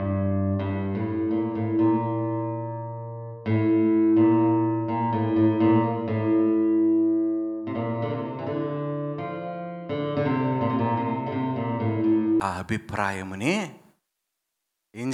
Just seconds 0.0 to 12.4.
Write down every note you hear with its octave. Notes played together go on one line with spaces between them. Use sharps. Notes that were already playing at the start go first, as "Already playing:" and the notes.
Already playing: G2
G2
A2
A#2
A2
A#2
A2
A#2
A#2
A2
A2
A#2
A2
C3
A#2
D3
C3
E3
D3
F3
D3
D3
C3
A#2
C3
A#2
C3
D3
C3
A#2
A2
A2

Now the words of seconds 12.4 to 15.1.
ఆ అభిప్రాయముని ఏం